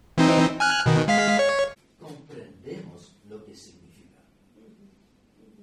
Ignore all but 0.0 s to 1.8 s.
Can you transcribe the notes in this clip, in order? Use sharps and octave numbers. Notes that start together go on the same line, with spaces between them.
E3 C4 D#4
G#5 F6 F#6
B2 D#3
G#3 F5 B6
C#5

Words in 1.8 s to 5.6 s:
comprendemos lo que significa.